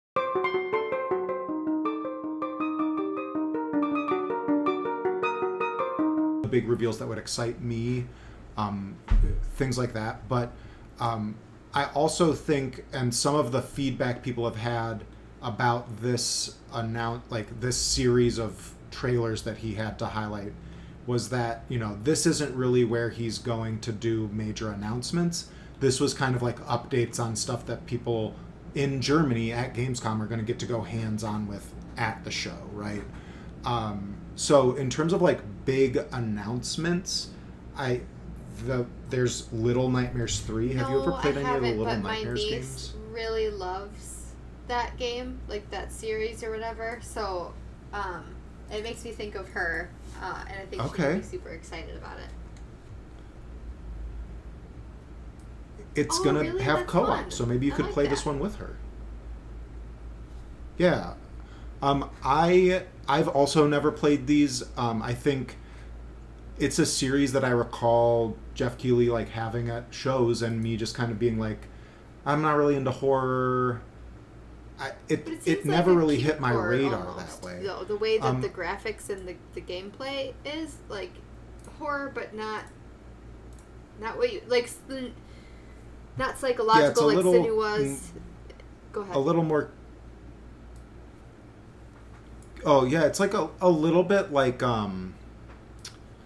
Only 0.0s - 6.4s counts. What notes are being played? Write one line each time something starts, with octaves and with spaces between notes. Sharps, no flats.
C5 D6
F#4
C6
F#4
A4 C6
C5
F#4
C5
D#4
D#4
A4 D6
C5
D#4
C5 D6
D#4 D#6
D#4 D6
G4 D6
C5 D#6
D#4
A#4
D4
D6
D4 D#6
F#4 D6
A#4
D4
F#4 D6
A#4
F#4
A#4 D#6
F#4
A#4 D#6
C5 D6
D#4
D#4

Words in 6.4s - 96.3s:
big reveals that would excite me um, things like that. But um, i also think and some of the feedback people have had about this announce like this series of trailers that he had to highlight was that you know this isn't really where he's going to do major announcements. This was kind of like updates on stuff that people in germany at gamescom are going to get to go hands on with at the show right um, so in terms of like big announcements, I the there's Little Nightmares three. Have you ever played I any of the Little but my Nightmares niece games? really loves that game, like that series or whatever. So, um, it makes me think of her, uh, and I think she's Okay. gonna super excited about it. It's Oh, gonna really? have That's co-op, fun. so maybe you I could like play this one with her. Yeah, um, I I've also never played these. Um, I think it's a series that I recall Jeff Keighley like having at shows, and me just kind of being like, I'm not really into horror. I, it But it, seems never really hit my radar almost. that way. The, the way that Um, the graphics and the, the gameplay is like horror, but not not what you like. Not psychological, a like little- was. Go ahead. a little more. Oh yeah, it's like a, a little bit like um.